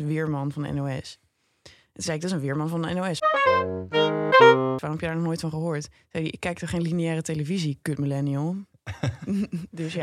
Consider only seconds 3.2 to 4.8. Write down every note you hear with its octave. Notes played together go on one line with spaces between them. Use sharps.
D#5
C#5
F#2 C5
D#3 G#3 A#4
C5
C3 A#4